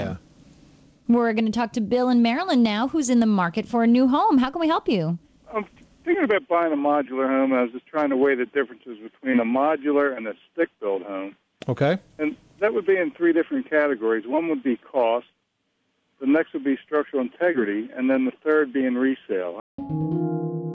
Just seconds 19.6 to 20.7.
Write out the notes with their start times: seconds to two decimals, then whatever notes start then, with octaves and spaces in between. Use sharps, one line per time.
19.78 C#4
19.89 D#3
20.01 E3
20.12 F4